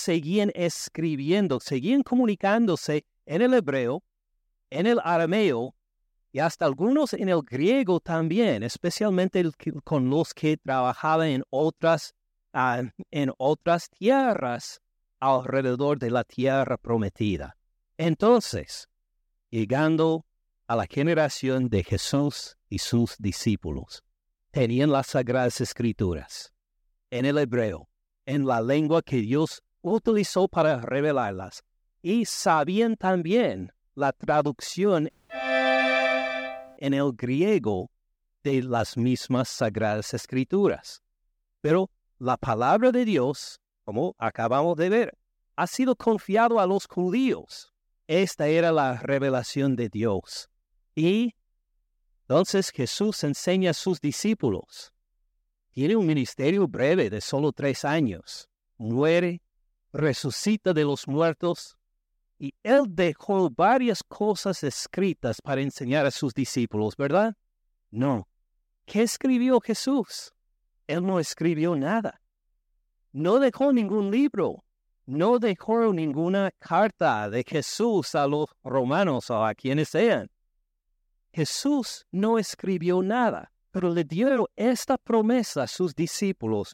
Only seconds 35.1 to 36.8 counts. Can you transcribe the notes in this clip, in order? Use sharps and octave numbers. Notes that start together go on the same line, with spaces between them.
C4 D#5 E5 G5 D6 A6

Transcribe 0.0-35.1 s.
seguían escribiendo, seguían comunicándose en el hebreo, en el arameo y hasta algunos en el griego también, especialmente con los que trabajaban en otras, ah, en otras tierras alrededor de la tierra prometida. Entonces, llegando a la generación de Jesús y sus discípulos, tenían las sagradas escrituras en el hebreo, en la lengua que Dios utilizó para revelarlas, y sabían también la traducción